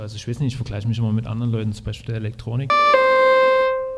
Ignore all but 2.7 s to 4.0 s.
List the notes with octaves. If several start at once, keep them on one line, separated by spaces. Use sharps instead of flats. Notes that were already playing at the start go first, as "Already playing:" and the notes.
Already playing: D5
C5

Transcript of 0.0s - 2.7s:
Also ich weiß nicht, ich vergleiche mich immer mit anderen Leuten, zum Beispiel der Elektronik,